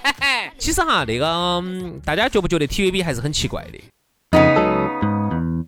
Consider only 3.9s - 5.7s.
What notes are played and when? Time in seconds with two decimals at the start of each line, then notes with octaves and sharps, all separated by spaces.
4.33 F2 C#3 B3 D#4
4.56 C#2 F#3 A4
5.02 G#2
5.31 E2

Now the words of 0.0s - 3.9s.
其实哈，那个 大家觉不觉得 TVB 还是很奇怪的？